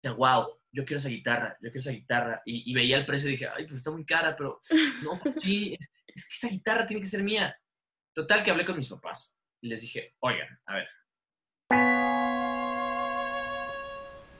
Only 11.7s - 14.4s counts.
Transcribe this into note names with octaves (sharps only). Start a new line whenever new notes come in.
B3 C#5 F5 G#5 C6 B6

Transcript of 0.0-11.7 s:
wow, yo quiero esa guitarra, yo quiero esa guitarra. Y, veía el precio y dije, ay, pues está muy cara, pero no, sí, es que esa guitarra tiene que ser mía. Total que hablé con mis papás y les dije, oigan, a ver,